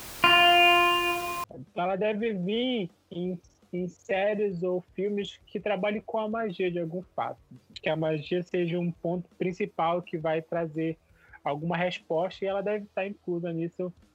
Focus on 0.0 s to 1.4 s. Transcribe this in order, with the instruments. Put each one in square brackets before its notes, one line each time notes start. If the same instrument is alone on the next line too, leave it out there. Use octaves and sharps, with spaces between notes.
[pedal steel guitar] F4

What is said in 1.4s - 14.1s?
Então ela deve vir em, em séries ou filmes que trabalhem com a magia de algum fato. Que a magia seja um ponto principal que vai trazer alguma resposta e ela deve estar inclusa nisso,